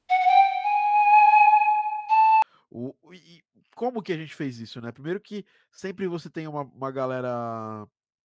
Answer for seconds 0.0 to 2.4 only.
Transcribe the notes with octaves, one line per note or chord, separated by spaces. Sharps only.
F#5
F#5
G5
G#5
A5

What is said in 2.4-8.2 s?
o, e como que a gente fez isso, né? Primeiro que sempre você tem uma, uma galera.